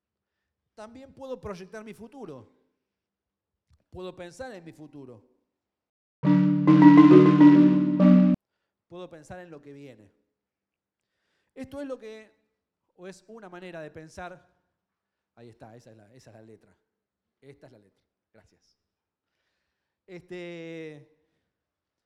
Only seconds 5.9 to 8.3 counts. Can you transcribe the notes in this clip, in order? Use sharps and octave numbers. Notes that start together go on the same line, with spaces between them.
D3 F#3 D4
D3 F#3 D4 D#4
D4
D#4
D3 F#3 D4 F#4
D#4
D4
F#3 B3 D4
F#3 B3 D4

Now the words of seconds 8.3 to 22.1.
Puedo pensar en lo que viene. Esto es lo que, o es una manera de pensar. Ahí está, esa es la, esa es la letra. Esta es la letra. Gracias. Este,